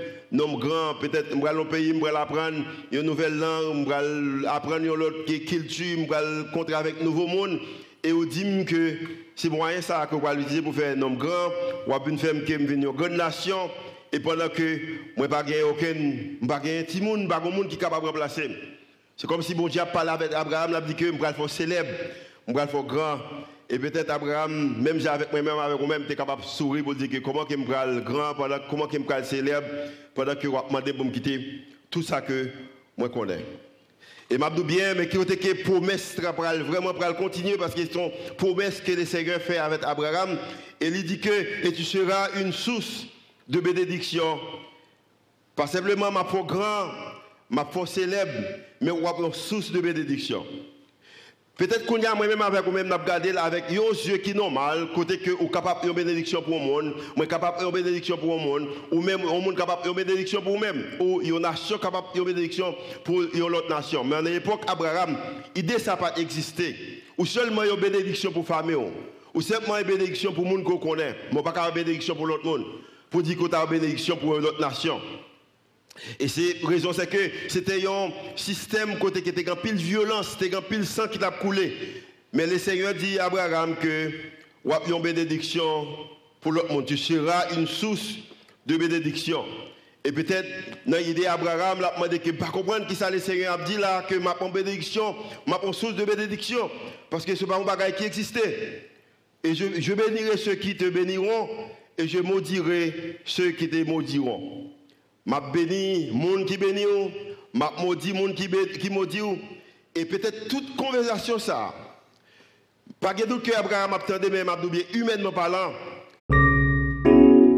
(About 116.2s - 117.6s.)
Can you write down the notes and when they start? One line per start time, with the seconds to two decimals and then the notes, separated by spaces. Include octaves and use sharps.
116.30 B1 C#3 D6 A#6
117.05 B3 C#4 E4 F#4 G#4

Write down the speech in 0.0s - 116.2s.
homme grand, peut-être, on va pays, on apprendre une nouvelle langue, on va apprendre une autre culture, on va rencontrer avec un nouveau monde. Et on dit que c'est moyen ça qu'on va l'utiliser pour faire un homme grand, ou une femme qui est une grande nation, et pendant que moi, je n'ai aucun, pas un petit monde, pas monde qui est capable de remplacer. C'est comme si bon Dieu parlé avec Abraham, il a dit que je vais faire célèbre, je vais faire grand. Et peut-être Abraham, même avec moi-même, avec moi-même, capable de sourire pour dire que comment je vais grand, pendant, comment je vais célèbre, pendant que je vais demander pour me quitter. Tout ça que moi connais. Et m'a bien, mais qui ont été promesses vraiment pour continuer parce que c'est une promesse que le Seigneur fait avec Abraham. Et il dit que tu seras une source de bénédiction. Pas simplement ma foi grand, ma foi célèbre, mais une source de bénédiction. Peut-être qu'on y a moi-même avec vous-même, regardé avec yeux yeux qui normal, côté que ou capable de bénédiction pour le monde, moi capable de bénédiction pour le monde, ou même un monde capable de bénédiction pour vous-même, ou une nation capable de bénédiction pour une autre nation. Mais à l'époque, Abraham, l'idée ça pas existé. Ou seulement une bénédiction pour la famille, ou seulement une bénédiction pour le monde qu'on connaît, mais pas une bénédiction pour l'autre monde, pour dire qu'on a une bénédiction pour une autre nation. Et c'est raison c'est que c'était un système côté qui était en pile violence, c'était en pile sang qui a coulé. Mais le Seigneur dit à Abraham que une bénédiction pour l'autre monde, tu seras une source de bénédiction. Et peut-être, dans l'idée Abraham, là, demandé que pas comprendre qui ça le Seigneur a dit là, que ma bénédiction, ma source de bénédiction. Parce que ce n'est pas un bagage qui existait. Et je bénirai ceux qui te béniront, et je maudirai ceux qui te maudiront. M'a béni monde qui bénit, m'a maudit monde qui, qui maudit. Et peut-être toute conversation ça. Pas de doute que Abraham a entendu, mais m'a bien humainement parlant.